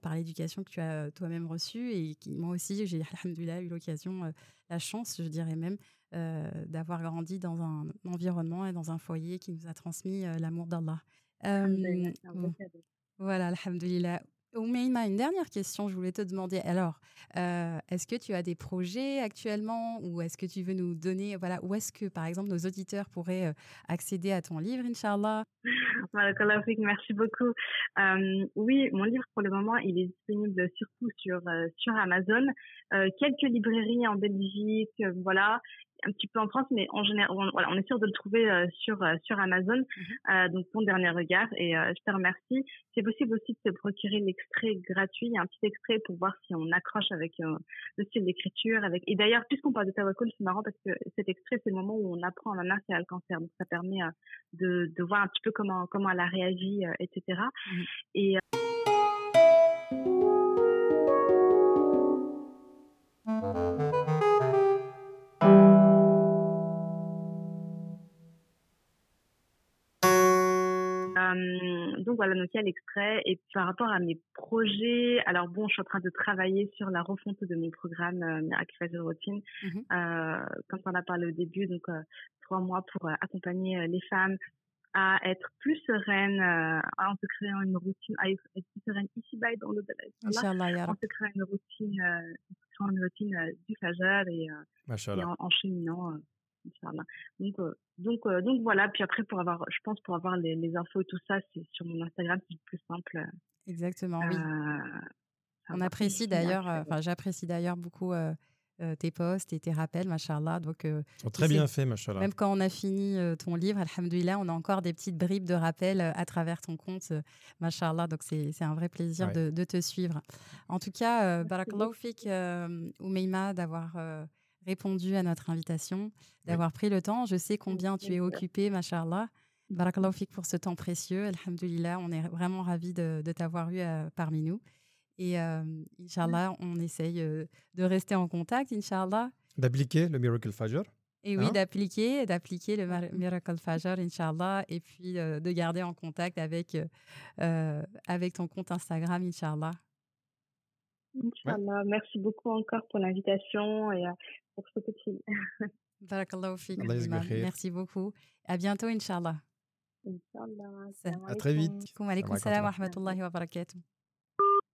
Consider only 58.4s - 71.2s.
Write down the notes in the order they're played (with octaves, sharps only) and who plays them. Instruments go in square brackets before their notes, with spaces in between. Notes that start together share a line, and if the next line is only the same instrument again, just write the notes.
[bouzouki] A#4
G#4
E4
[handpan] C4
F#4
G#4
A#4
D#4
C#5
F#4
G#4
D4
C4
[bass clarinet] A3
G2
F2
D3
B4
D#3
G#4
C3
G4
[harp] E3 G3 G4
[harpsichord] F#3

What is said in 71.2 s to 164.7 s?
euh, donc voilà, donc il y a l'extrait. Et par rapport à mes projets, alors bon, je suis en train de travailler sur la refonte de mon programme euh, Miracle Phase Routine, Mhm. euh, comme on a parlé au début, donc euh, trois mois pour euh, accompagner euh, les femmes à être plus sereines euh, en se créant une routine, à être plus sereine ici bas et dans le En se créant une routine, euh, en se créant une routine euh, du Fajr et, euh, en, en cheminant. Euh, Inch'Allah. donc euh, donc euh, donc voilà puis après pour avoir je pense pour avoir les, les infos et tout ça c'est sur mon Instagram c'est le plus simple Exactement, oui. On apprécie d'ailleurs, euh, enfin, j'apprécie d'ailleurs beaucoup euh, tes posts et tes rappels, machallah. Donc, euh, très bien faits, machallah. Même quand on a fini euh, ton livre, alhamdoulilah, on a encore des petites bribes de rappel euh, à travers ton compte, euh, mashallah. Donc, c'est c'est un vrai plaisir Ouais. de, de te suivre. En tout cas, euh, barakallahu fik, euh, Oumeima, d'avoir euh, répondu à notre invitation, d'avoir pris le temps. Je sais combien tu es occupé, mashallah. Barakallahu fik pour ce temps précieux. Alhamdoulilah, on est vraiment ravis de, de t'avoir eu euh, parmi nous. Et euh, Inch'Allah, on essaye euh, de rester en contact, Inch'Allah. D'appliquer le Miracle Fajr. Et oui, Hein? d'appliquer, d'appliquer le Miracle Fajr, Inch'Allah, et puis euh, de garder en contact avec, avec ton compte Instagram, Inch'Allah. Inch'Allah. merci beaucoup encore pour l'invitation et pour ce petit Barakallahu fik. Merci beaucoup. À bientôt, Inch'Allah. Inch'Allah À très vite. Wa wa rahmatullah. rahmatullahi wa barakatuh.